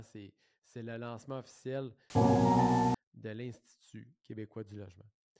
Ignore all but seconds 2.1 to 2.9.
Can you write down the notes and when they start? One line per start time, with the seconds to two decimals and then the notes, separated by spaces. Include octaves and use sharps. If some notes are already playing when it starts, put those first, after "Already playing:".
2.15 C2 B2 F#3 A#3 G#5
2.25 G#5
2.35 G#5
2.45 A#5
2.59 A5